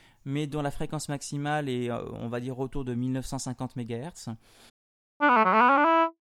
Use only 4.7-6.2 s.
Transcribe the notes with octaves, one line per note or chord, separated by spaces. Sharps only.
D4
B3
A3
F#3
A3
B3
C#4
D4
E4